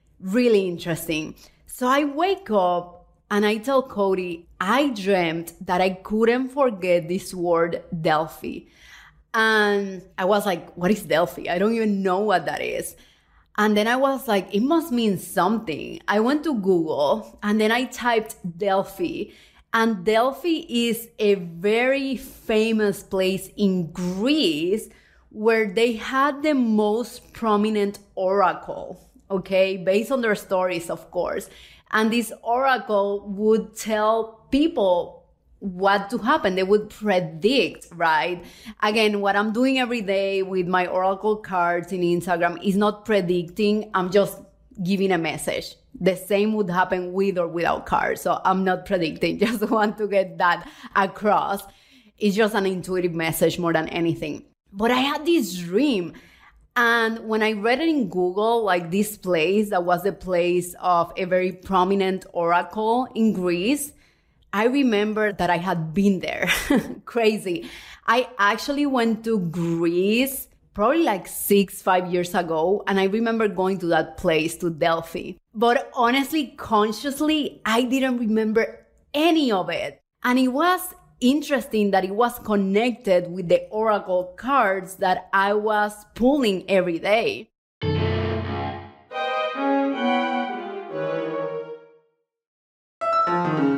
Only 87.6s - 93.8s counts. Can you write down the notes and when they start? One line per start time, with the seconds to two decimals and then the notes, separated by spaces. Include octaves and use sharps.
87.83 F#2 B2 D#3 A4
87.96 A#2 A3
88.44 C#2
89.10 B4 C5 D#5 G5
89.56 C#4 G#4
89.95 B3 E4 C#5 F#5 G5 B5
90.48 G#3 F4 G4
90.90 D#3 E3 B4 C#5
91.38 A#4
93.01 E5
93.13 E6
93.27 F3
93.45 D#3
93.57 C#3